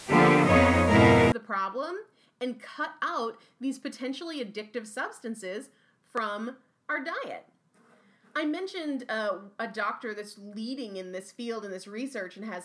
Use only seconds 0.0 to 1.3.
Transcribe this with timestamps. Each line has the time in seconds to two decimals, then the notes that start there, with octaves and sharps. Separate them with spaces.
0.10 D3 F3 A#3 B3 G4
0.45 F2 B3 D#4 C#5 D#5
0.88 F2 G#2 B2 G#3 E4 A#4